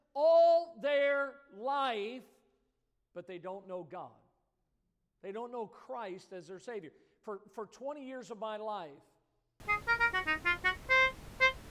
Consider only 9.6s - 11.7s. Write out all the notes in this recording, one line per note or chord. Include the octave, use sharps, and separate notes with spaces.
G#4
A#4
A#4
F#4
D#4
F4
F#4
C5
C5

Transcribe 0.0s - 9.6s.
all their life, but they don't know God. They don't know Christ as their Savior. For, for 20 years of my life,